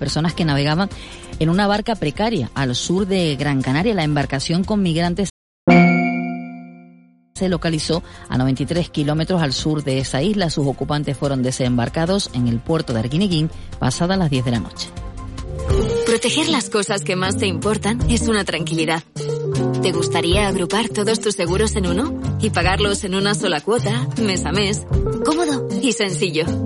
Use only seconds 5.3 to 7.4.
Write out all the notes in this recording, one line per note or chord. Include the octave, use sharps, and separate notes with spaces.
F3 B3 F5 C#7 D7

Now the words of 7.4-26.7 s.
se localizó a 93 kilómetros al sur de esa isla. Sus ocupantes fueron desembarcados en el puerto de Arguineguín pasadas las 10 de la noche. Proteger las cosas que más te importan es una tranquilidad. ¿Te gustaría agrupar todos tus seguros en uno y pagarlos en una sola cuota, mes a mes? Cómodo y sencillo.